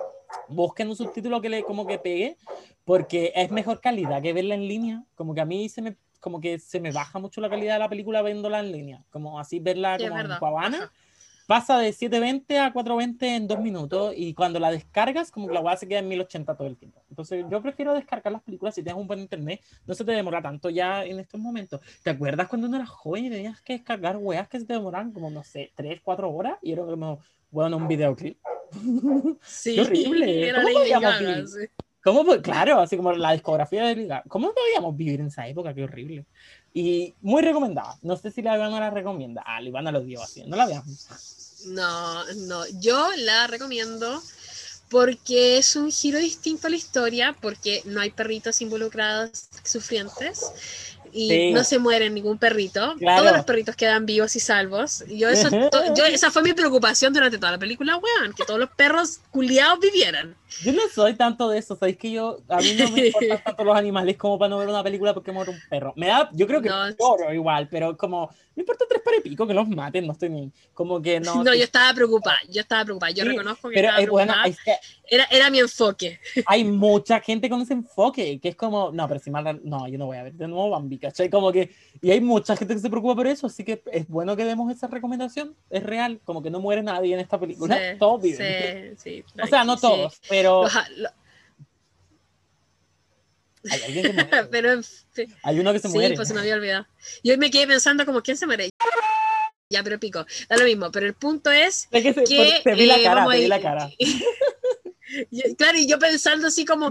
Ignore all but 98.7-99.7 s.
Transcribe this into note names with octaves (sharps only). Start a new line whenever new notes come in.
A#5
A#4
F5
A#4
A5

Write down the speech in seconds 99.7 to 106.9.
Ya, pero pico, da lo mismo. Pero el punto es Sé que se- que... te vi la eh, cara, te vi la cara. Y- claro, y yo pensando así como...